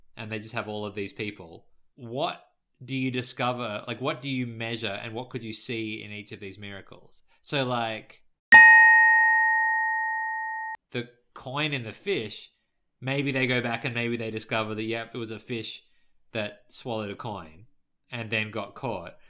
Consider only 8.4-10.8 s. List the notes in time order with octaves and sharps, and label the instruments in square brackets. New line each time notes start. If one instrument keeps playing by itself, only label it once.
[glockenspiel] A5 A#6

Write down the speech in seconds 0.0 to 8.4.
And they just have all of these people. What do you discover like what do you measure and what could you see in each of these miracles? So like